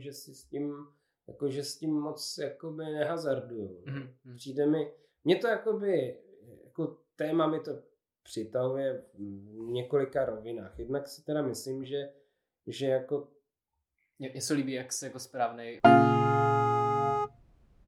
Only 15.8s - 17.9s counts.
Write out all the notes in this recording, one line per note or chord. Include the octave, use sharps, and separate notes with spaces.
A#2 C#3 F4 G#4 F5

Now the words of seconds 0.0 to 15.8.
že si s tím, jako, že s tím moc jakoby nehazarduju. Mm-hmm. Přijde mi, mě to jakoby, jako téma mi to přitahuje v několika rovinách. Jednak si teda myslím, že, že jako mně se líbí, jak jsi jako správný